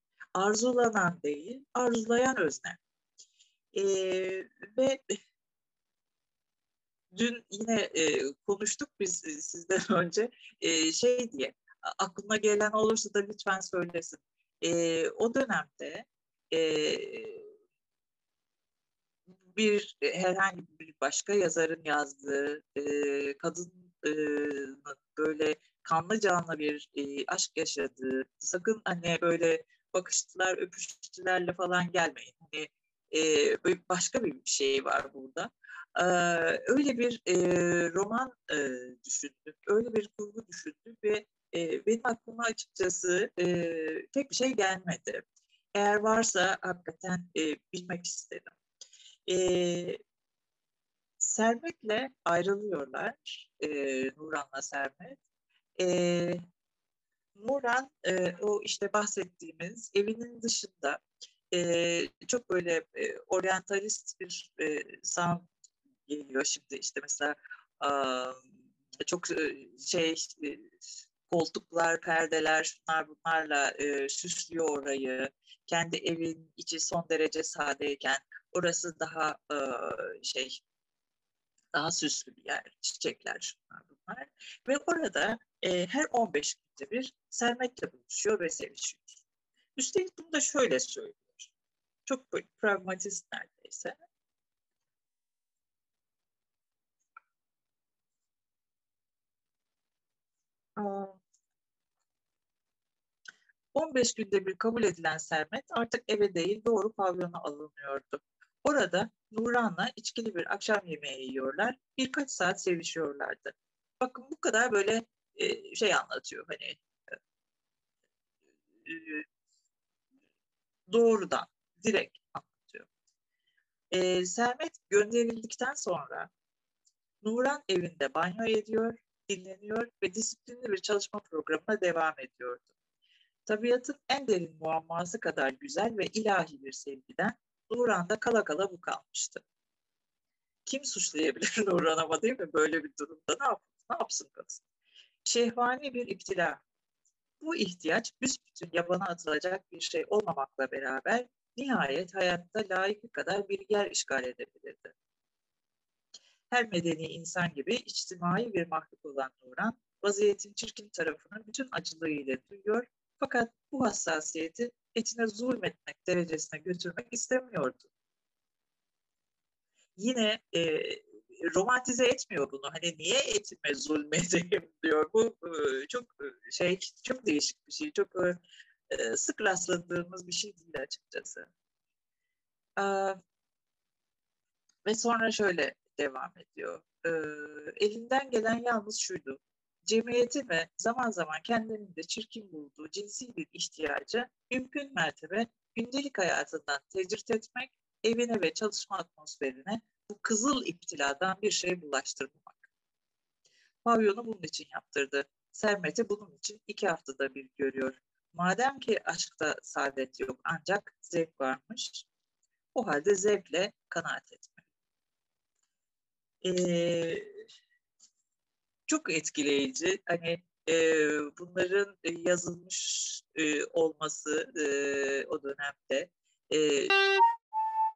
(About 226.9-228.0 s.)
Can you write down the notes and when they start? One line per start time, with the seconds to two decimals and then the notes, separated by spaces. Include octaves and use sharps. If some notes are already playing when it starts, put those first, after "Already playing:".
Already playing: G4
227.19 A#5
227.54 A5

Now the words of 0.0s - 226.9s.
Arzulanan değil, arzulayan özne. E, ve dün yine e, konuştuk biz e, sizden önce e, şey diye aklına gelen olursa da lütfen söylesin. E, o dönemde e, bir herhangi bir başka yazarın yazdığı e, kadın e, böyle kanlı canlı bir e, aşk yaşadığı sakın hani böyle bakıştılar öpüştülerle falan gelmeyin. Hani e, başka bir şey var burada. E, öyle bir e, roman e, düşündüm, öyle bir kurgu düşündüm ve e, benim aklıma açıkçası e, tek bir şey gelmedi. Eğer varsa hakikaten e, bilmek isterim. E, Sermet'le ayrılıyorlar, e, Nuran'la Sermet. E, Nuran e, o işte bahsettiğimiz evinin dışında e, çok böyle e, oryantalist bir e, sound geliyor şimdi işte mesela e, çok şey e, koltuklar, perdeler, şunlar bunlarla e, süslüyor orayı. Kendi evin içi son derece sadeyken orası daha e, şey daha süslü bir yer, çiçekler bunlar. Ve orada e, her 15 günde bir Sermet'le buluşuyor ve sevişiyor. Üstelik bunu da şöyle söylüyor. Çok pragmatist neredeyse. 15 günde bir kabul edilen Sermet artık eve değil doğru pavyona alınıyordu. Orada Nuran'la içkili bir akşam yemeği yiyorlar. Birkaç saat sevişiyorlardı. Bakın bu kadar böyle e, şey anlatıyor hani e, e, doğrudan direkt anlatıyor. E, Sermet gönderildikten sonra Nuran evinde banyo ediyor, dinleniyor ve disiplinli bir çalışma programına devam ediyordu. Tabiatın en derin muamması kadar güzel ve ilahi bir sevgiden Nuran'da kala kala bu kalmıştı. Kim suçlayabilir Nuran ama değil mi böyle bir durumda ne, yap ne yapsın kadın? Şehvani bir iptila. Bu ihtiyaç büsbütün yabana atılacak bir şey olmamakla beraber nihayet hayatta layıkı kadar bir yer işgal edebilirdi. Her medeni insan gibi içtimai bir mahluk olan Nuran, vaziyetin çirkin tarafını bütün acılığıyla duyuyor fakat bu hassasiyeti etine zulmetmek derecesine götürmek istemiyordu. Yine e, romantize etmiyor bunu. Hani niye etime zulmedeyim diyor. Bu e, çok e, şey çok değişik bir şey. Çok e, sık rastladığımız bir şey değil açıkçası. E, ve sonra şöyle devam ediyor. E, elinden gelen yalnız şuydu cemiyeti ve zaman zaman kendinin de çirkin bulduğu cinsi bir ihtiyacı mümkün mertebe gündelik hayatından tecrit etmek, evine ve çalışma atmosferine bu kızıl iptiladan bir şey bulaştırmamak. Pavyonu bunun için yaptırdı. Sermet'i bunun için iki haftada bir görüyor. Madem ki aşkta saadet yok ancak zevk varmış, o halde zevkle kanaat etmeli. Ee, çok etkileyici. Hani e, bunların yazılmış e, olması e, o dönemde e,